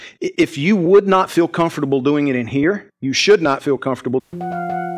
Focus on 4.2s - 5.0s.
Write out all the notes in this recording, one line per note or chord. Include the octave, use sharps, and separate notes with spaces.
F3
F#5
F3 F5
F3 F#5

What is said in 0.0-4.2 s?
If you would not feel comfortable doing it in here, you should not feel comfortable